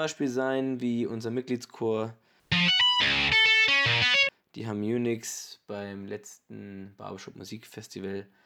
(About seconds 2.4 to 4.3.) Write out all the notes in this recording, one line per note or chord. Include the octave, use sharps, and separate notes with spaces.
F3
F#5
B5
C#2
A4
A4
C#4
A#2
B3
C#5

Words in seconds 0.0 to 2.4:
Beispiel sein, wie unser Mitgliedschor